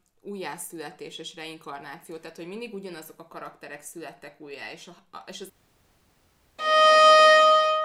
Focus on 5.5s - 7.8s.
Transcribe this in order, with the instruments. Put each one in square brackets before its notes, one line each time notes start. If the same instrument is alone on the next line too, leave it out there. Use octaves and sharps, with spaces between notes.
[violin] D#5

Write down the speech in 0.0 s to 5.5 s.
újjászületés és reinkarnáció, tehát hogy mindig ugyanazok a karakterek születtek újjá, és, a, és az